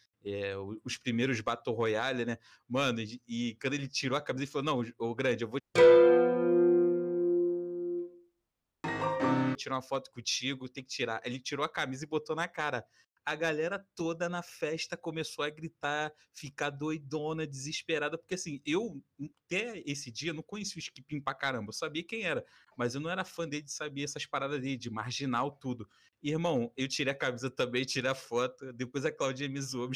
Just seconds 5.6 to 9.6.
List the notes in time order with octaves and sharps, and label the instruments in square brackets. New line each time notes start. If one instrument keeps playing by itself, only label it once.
[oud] F3 B3
[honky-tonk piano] G#1 A#6
C5 A#5 D6
A1 C3 D4 D6